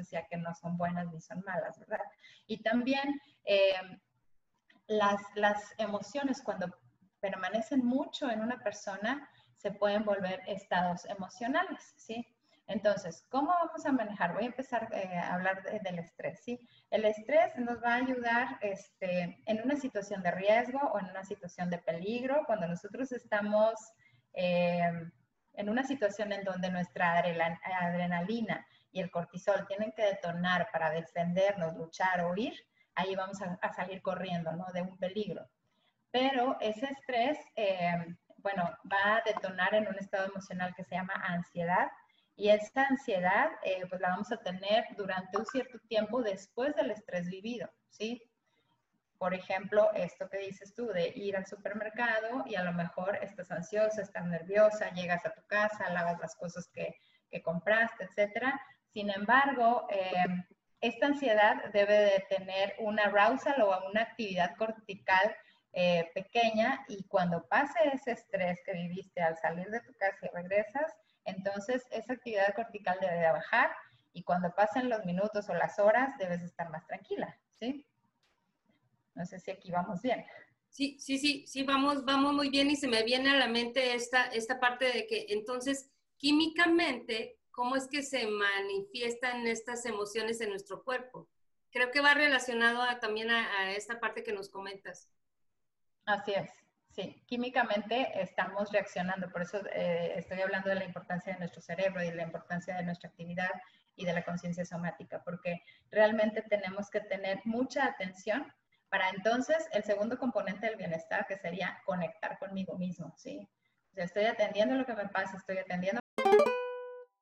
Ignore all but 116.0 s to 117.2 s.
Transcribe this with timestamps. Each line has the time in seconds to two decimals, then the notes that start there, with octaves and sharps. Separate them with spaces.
116.18 C5
116.25 G4
116.32 G#4
116.39 D5
116.46 B4